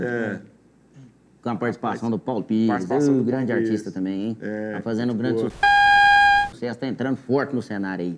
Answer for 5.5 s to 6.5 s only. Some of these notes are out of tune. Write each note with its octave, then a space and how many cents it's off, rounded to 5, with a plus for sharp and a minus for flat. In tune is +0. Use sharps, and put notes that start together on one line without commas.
G#5 -40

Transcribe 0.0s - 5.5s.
É. Com a participação do Paulo Pires. Participação Ô, do grande Paulo artista Pires. também, hein? É, tá fazendo um grande boa.